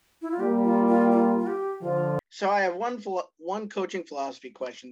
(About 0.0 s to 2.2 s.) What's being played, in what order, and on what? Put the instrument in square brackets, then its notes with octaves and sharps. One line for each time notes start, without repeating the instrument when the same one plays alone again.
[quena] E4
F4
[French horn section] G3 A#3 [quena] G4
[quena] F4
F4
F4
F4
G4
[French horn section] D3 F3 [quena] F4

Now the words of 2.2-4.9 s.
So I have one one coaching philosophy question.